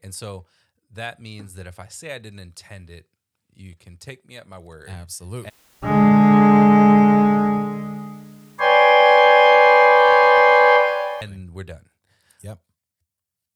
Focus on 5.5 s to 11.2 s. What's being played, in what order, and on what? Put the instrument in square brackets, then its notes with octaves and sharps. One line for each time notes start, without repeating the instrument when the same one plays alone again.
[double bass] D3 G#3
[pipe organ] B4 C#5 D5 G5 G#5 C6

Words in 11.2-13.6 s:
and we're done. yep